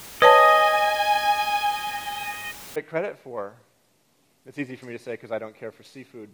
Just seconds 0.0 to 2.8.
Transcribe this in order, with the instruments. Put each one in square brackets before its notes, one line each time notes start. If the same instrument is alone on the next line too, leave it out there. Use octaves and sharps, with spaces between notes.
[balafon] B4 C#5 A5 [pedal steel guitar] D#5 [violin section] G#5